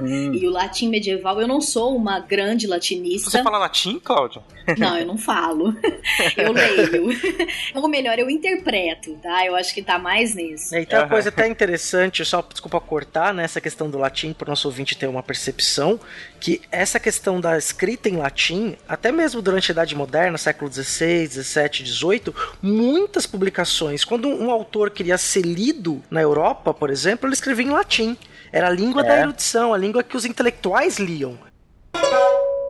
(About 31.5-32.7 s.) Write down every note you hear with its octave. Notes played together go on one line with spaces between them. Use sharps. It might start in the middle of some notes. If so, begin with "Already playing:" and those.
E4
C#5
B3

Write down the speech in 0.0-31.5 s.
Hum. E o latim medieval, eu não sou uma grande latinista. Você fala latim, Cláudia? Não, eu não falo. eu leio. Ou melhor, eu interpreto, tá? Eu acho que tá mais nisso. É, então, uhum. a coisa até interessante, só desculpa cortar, né? Essa questão do latim, para o nosso ouvinte ter uma percepção, que essa questão da escrita em latim, até mesmo durante a Idade Moderna, século XVI, XVII, XVIII, muitas publicações, quando um autor queria ser lido na Europa, por exemplo, ele escrevia em latim. Era a língua é. da erudição, a língua que os intelectuais liam.